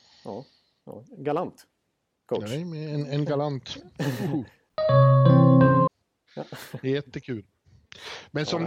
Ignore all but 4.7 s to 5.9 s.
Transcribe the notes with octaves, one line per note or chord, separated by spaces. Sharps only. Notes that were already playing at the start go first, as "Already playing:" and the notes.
D#5
C3 C#5
E3 C4 C5
C#3 C5